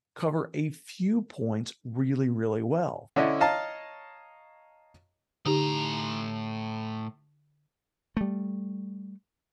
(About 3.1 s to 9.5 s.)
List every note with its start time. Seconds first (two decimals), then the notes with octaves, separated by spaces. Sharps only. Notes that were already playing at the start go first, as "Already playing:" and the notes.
3.16 D3 C#4 D4 E4 D#5 E5
3.40 C#5 D#5 F5 A5 A#5
5.46 A2 D3 D#4 G4 A#5
8.17 G3 A3